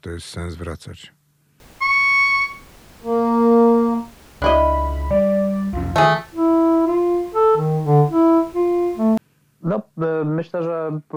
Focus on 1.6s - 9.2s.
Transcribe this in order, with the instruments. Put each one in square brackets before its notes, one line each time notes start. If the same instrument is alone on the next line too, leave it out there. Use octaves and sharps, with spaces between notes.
[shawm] C#6
[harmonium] A#3
[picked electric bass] C#2 [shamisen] D4 E4 D#5 [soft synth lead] B5
[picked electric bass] G3 [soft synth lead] D5
[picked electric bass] C2 F2 C#4 [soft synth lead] F4
[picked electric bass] D#3 E3 [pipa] A3 G#4
[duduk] E4
F4
A4
D#3
D3
E4
F4
A3